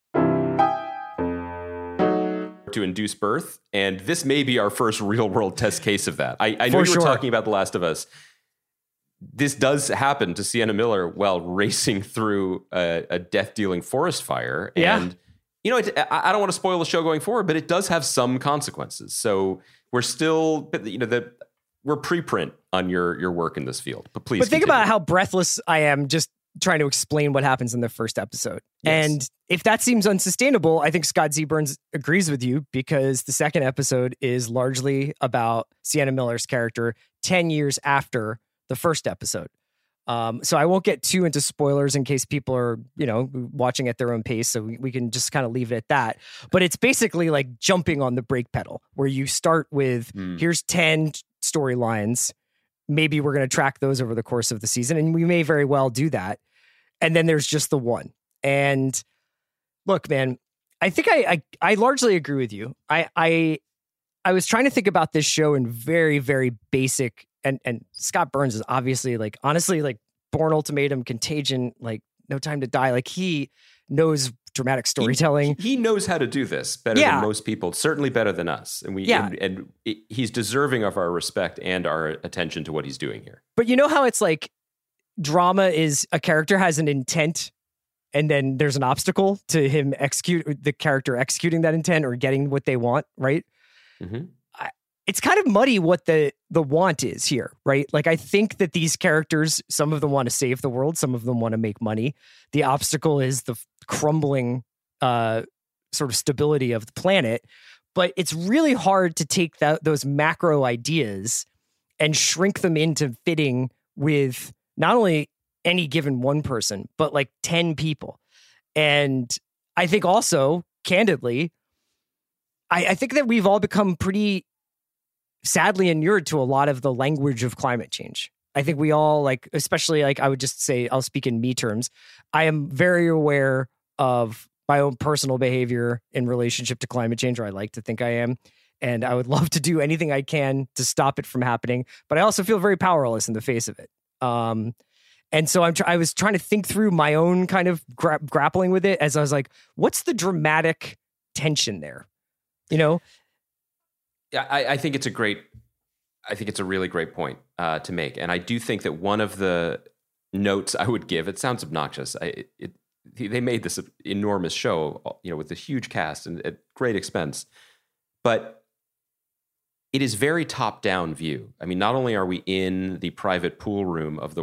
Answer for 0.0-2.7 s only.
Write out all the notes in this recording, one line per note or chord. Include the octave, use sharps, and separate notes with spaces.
G2 C3 E3 G3 E4 F4
E5 G5 G#5 D#6
F2
F#3 A3 D#4 F#4